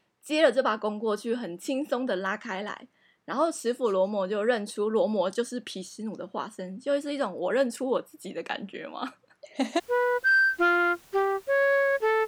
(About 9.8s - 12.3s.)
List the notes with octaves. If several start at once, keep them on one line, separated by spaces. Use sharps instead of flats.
B4
G6
F4
G4
C#5
A4